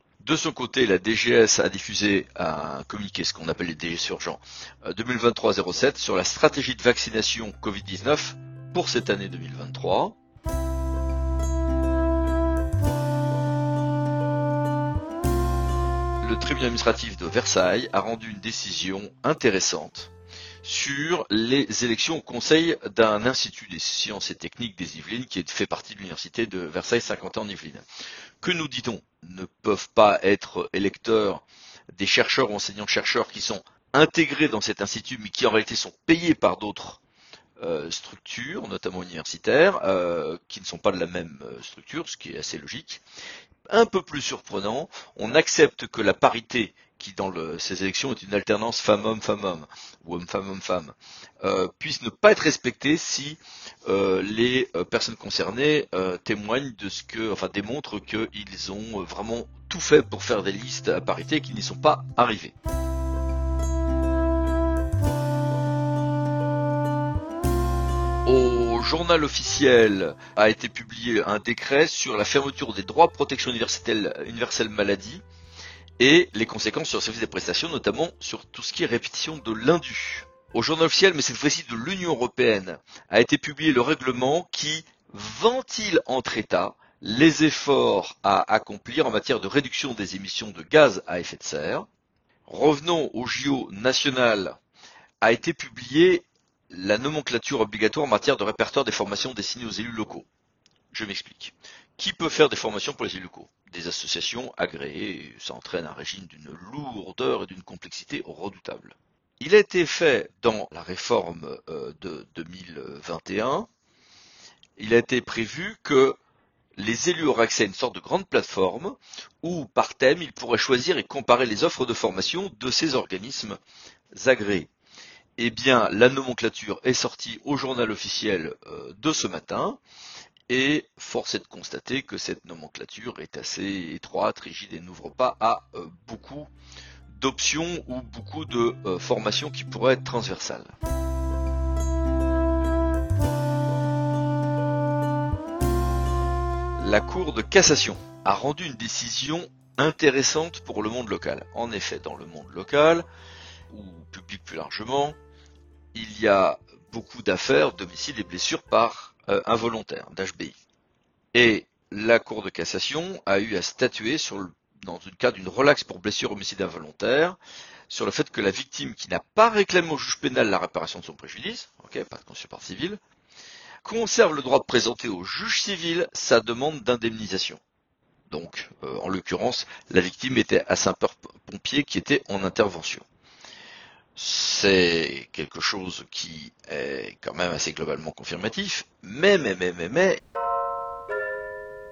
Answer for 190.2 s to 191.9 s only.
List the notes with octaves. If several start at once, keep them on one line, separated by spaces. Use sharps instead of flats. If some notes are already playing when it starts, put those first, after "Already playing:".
A#4 C#5 F5 A#5 C6 E6
G#4 C5 D#5 B5 F6 A6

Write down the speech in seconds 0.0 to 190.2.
De son côté, la DGS a diffusé un communiqué, ce qu'on appelle les DGS urgents, 2023-07 euh, sur la stratégie de vaccination Covid-19 pour cette année 2023. Le tribunal administratif de Versailles a rendu une décision intéressante sur les élections au conseil d'un institut des sciences et techniques des Yvelines qui fait partie de l'université de Versailles 50 ans en Yvelines. Que nous dit-on Ne peuvent pas être électeurs des chercheurs ou enseignants-chercheurs qui sont intégrés dans cet institut mais qui en réalité sont payés par d'autres euh, structures, notamment universitaires, euh, qui ne sont pas de la même euh, structure, ce qui est assez logique. Un peu plus surprenant, on accepte que la parité qui dans ces élections est une alternance femme-homme, femme-homme, ou homme-femme, homme-femme, euh, puisse ne pas être respectée si euh, les euh, personnes concernées témoignent de ce que, enfin démontrent qu'ils ont vraiment tout fait pour faire des listes à parité et qu'ils n'y sont pas arrivés. Au journal officiel a été publié un décret sur la fermeture des droits de protection universelle maladie et les conséquences sur le service des prestations, notamment sur tout ce qui est répétition de l'indu. Au journal officiel, mais cette fois-ci de l'Union européenne, a été publié le règlement qui ventile entre États les efforts à accomplir en matière de réduction des émissions de gaz à effet de serre. Revenons au JO national, a été publié la nomenclature obligatoire en matière de répertoire des formations destinées aux élus locaux. Je m'explique. Qui peut faire des formations pour les élus locaux Des associations agréées, ça entraîne un régime d'une lourdeur et d'une complexité redoutable. Il a été fait dans la réforme euh, de 2021, il a été prévu que les élus auraient accès à une sorte de grande plateforme où, par thème, ils pourraient choisir et comparer les offres de formation de ces organismes agréés. Eh bien, la nomenclature est sortie au journal officiel euh, de ce matin et force est de constater que cette nomenclature est assez étroite, rigide et n'ouvre pas à euh, beaucoup d'options ou beaucoup de euh, formations qui pourraient être transversales. La Cour de cassation a rendu une décision intéressante pour le monde local. En effet, dans le monde local, ou public plus largement, il y a beaucoup d'affaires, domiciles et blessures par euh, involontaire d'HBI. Et la Cour de cassation a eu à statuer sur dans le cas d'une relaxe pour blessure homicide involontaire sur le fait que la victime qui n'a pas réclamé au juge pénal la réparation de son préjudice, ok, pas de contrepartie civile, conserve le droit de présenter au juge civil sa demande d'indemnisation. Donc, euh, en l'occurrence, la victime était à Saint-Peur-Pompier qui était en intervention c'est quelque chose qui est quand même assez globalement confirmatif, mais, mais, mais, mais, mais,